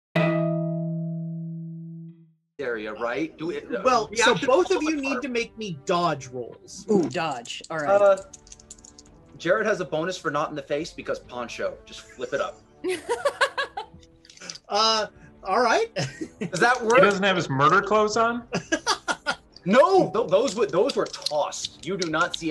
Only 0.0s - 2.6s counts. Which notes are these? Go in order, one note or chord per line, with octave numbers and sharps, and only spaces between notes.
E3 D#5 E5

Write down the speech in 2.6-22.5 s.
area, right? Do it. uh, well so both of you are- need to make me dodge rolls Ooh, dodge. All right. Uh, Jared has a bonus for not in the face because poncho. Just flip it up. uh all right Does that work? He doesn't have his murder clothes on. No, th- those were those were tossed. You do not see